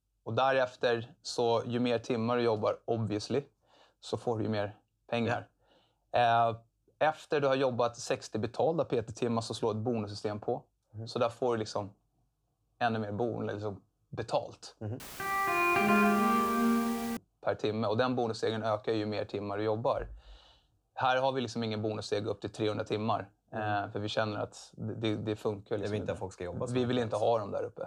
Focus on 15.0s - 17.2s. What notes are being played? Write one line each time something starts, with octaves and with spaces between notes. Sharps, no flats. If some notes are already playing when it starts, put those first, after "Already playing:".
G4
F4
G#3 G4
F4
G4
A#3
A#3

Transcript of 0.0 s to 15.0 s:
och därefter, så ju mer timmar du jobbar, obviously, så får du ju mer pengar. Eh, efter du har jobbat 60 betalda PT-timmar så slår ett bonussystem på. Så där får du liksom ännu mer bon, liksom betalt